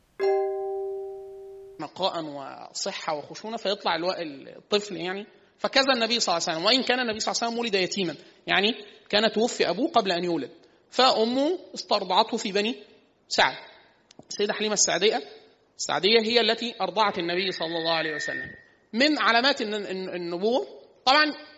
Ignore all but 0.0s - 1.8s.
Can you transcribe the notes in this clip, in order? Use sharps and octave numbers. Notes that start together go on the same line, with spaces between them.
G4 D#5 G5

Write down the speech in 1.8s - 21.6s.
نقاء وصحة وخشونة فيطلع الطفل يعني. فكذا النبي صلى الله عليه وسلم وإن كان النبي صلى الله عليه وسلم ولد يتيما يعني كان توفي أبوه قبل أن يولد. فأمه استرضعته في بني سعد. السيده حليمة السعدية السعدية هي التي أرضعت النبي صلى الله عليه وسلم. من علامات النبوة طبعا